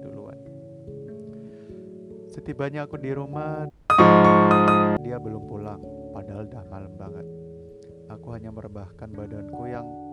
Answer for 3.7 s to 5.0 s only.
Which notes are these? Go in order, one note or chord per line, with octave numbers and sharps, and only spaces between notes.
D#6
G#2 F3 G#3 C#6
C#6
D#6
D#6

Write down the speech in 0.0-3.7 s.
duluan. Setibanya aku di rumah,